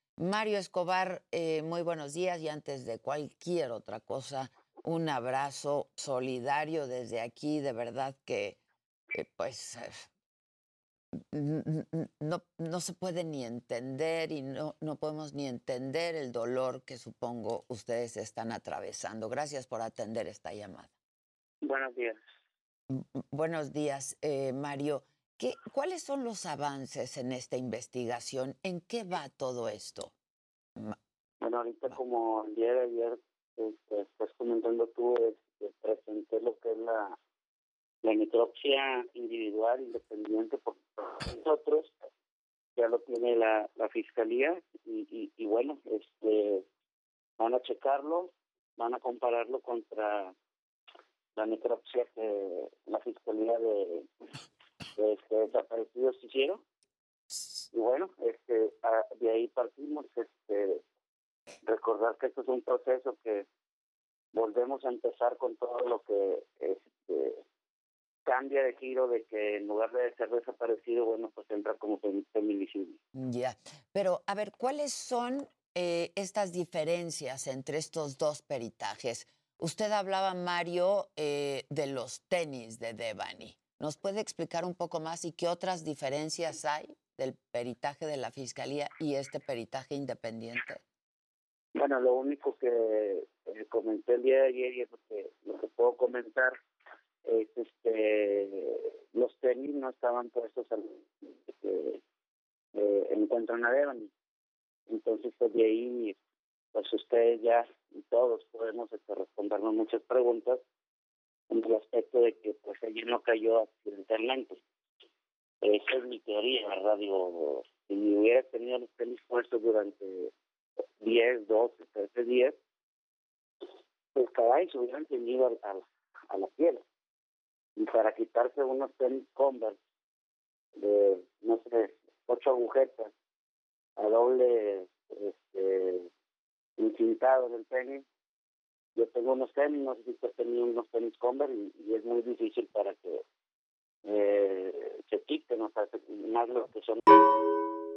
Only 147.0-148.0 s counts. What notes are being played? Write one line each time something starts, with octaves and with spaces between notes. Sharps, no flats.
E4 G#4 C#5 B5